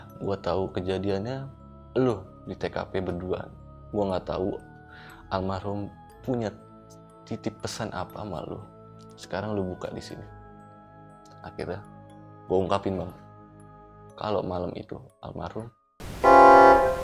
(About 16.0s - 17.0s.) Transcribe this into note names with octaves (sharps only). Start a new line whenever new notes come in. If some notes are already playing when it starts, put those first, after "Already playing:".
C#4 F4 G4 B4 C5 E5